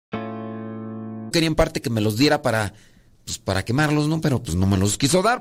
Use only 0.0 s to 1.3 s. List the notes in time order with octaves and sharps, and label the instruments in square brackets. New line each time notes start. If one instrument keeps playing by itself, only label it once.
[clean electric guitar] A2 A3 C#4 F4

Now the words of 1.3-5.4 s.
quería en parte que me los diera para, pues para quemarlos, ¿no? Pero pues no me los quiso dar